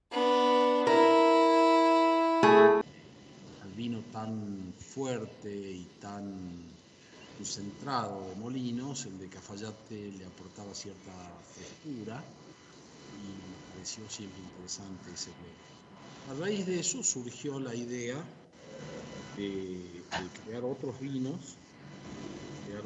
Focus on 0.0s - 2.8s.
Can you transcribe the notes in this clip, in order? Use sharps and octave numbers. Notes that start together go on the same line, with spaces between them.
B3 D4
E4 A#4
A3 G#4